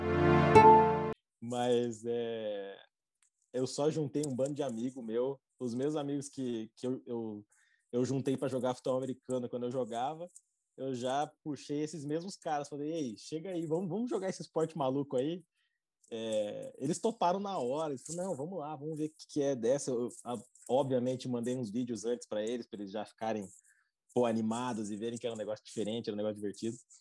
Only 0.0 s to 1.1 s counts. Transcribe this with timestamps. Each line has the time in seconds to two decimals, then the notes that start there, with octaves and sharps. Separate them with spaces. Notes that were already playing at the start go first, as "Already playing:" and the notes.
Already playing: F2 D3 A3 F4
0.55 A4